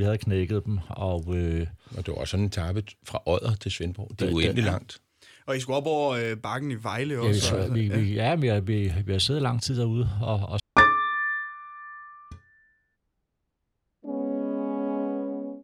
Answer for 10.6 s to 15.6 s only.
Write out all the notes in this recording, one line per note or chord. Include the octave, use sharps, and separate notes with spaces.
D6 A6
G#3 B3 C#4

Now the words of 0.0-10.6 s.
Vi havde knækket dem, og øh, Og det var også sådan en etape fra Odder til Svendborg. Det er uendelig langt. Og I skulle op over øh, bakken i Vejle ja, vi, også. så, vi, vi, ja, vi, har, vi, vi har siddet lang tid derude og, og